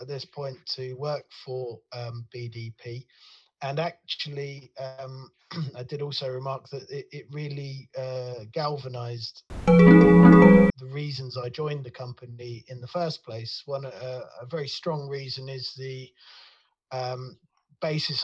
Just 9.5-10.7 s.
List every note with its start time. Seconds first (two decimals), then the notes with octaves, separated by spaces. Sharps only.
9.67 F3 B4
9.79 G#4
9.87 G#3 C4 D#4
10.01 F3 G#4
10.23 G#3 C4 D#4
10.32 G#4
10.42 G3 B4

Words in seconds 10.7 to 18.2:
the reasons I joined the company in the first place. One, uh, a very strong reason is the um, basis